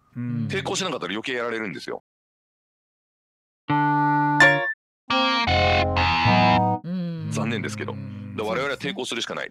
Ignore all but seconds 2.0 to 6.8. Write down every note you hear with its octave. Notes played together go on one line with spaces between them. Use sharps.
D3 D4
F4 A#4 C#5 A6
A#3 C4
F1 G#2 G#3 C4 F4 F#5
E2
A2 F#3 B3 D#4